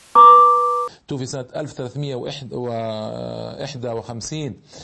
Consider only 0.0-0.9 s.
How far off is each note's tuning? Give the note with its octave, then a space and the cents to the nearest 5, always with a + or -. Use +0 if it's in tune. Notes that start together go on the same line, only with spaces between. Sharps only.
B4 -15 A#5 +0 D6 +0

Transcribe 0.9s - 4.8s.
توفي سنة 1351